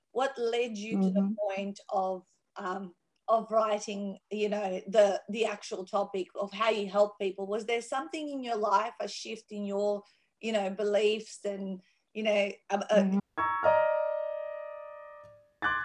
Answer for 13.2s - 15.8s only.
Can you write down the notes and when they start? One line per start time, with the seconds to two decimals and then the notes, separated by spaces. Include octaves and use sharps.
13.38 A#5 C#6 E6 G#6
13.63 D5 D#5 A#5 F6
15.62 C6 D6 F#6 G#6 A6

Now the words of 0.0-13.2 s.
what led you mm-hmm. to the mm-hmm. point of um, of writing you know the the actual topic of how you help people was there something in your life a shift in your you know beliefs and you know, mm-hmm.